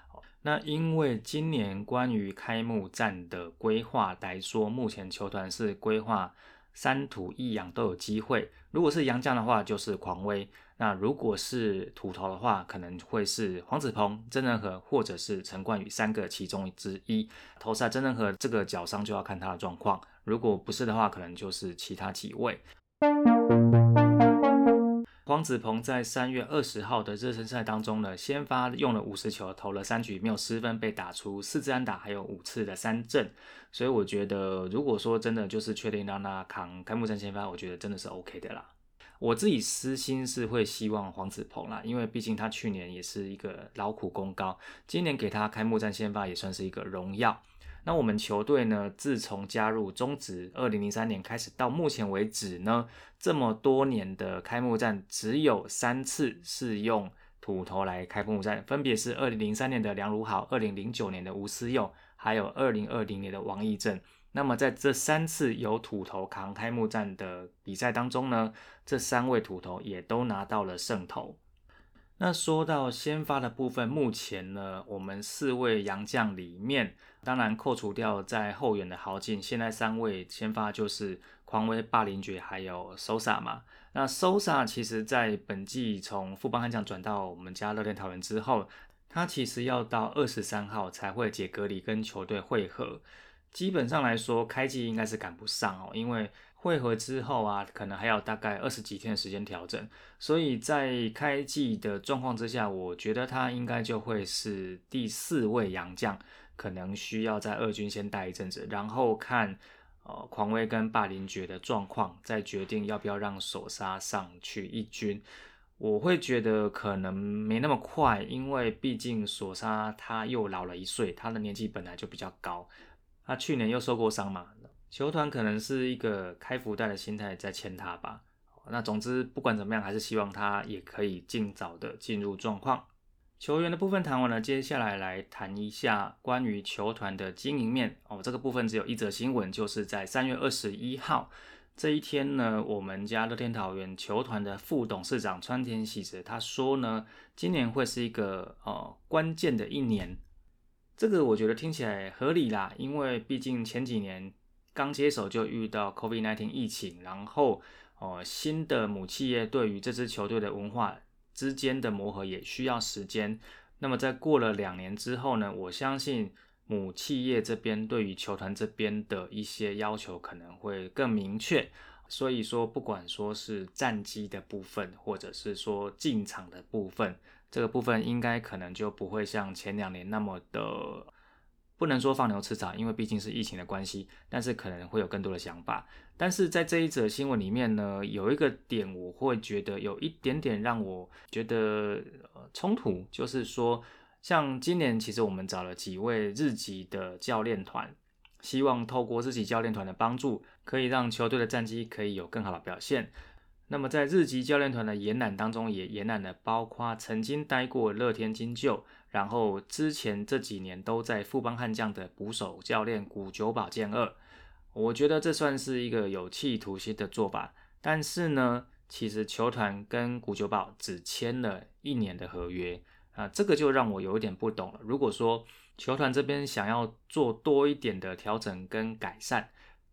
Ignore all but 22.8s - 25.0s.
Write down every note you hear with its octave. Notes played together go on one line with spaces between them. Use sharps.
D4
A#3
A#2
A#2
D4
A#3
C#4
A#3